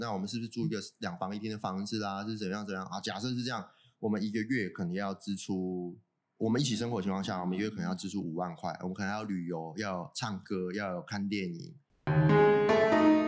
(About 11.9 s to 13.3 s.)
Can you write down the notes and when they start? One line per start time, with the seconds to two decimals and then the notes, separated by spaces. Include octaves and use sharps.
12.07 D#2
12.29 G#3
12.69 A3
12.92 D#4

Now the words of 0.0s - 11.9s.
那我们是不是住一个两房一厅的房子啦？是怎样怎样啊？假设是这样，我们一个月可能要支出。我们一起生活的情况下，我们一个月可能要支出五万块，我们可能要旅游、要唱歌、要有看电影，